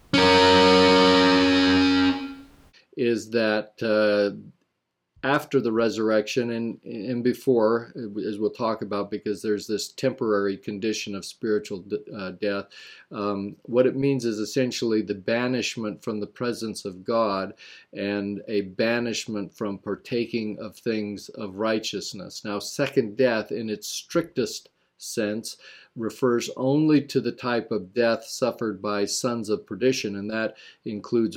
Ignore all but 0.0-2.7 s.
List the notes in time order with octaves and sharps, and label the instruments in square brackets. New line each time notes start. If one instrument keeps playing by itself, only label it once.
[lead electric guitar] C#4 A#4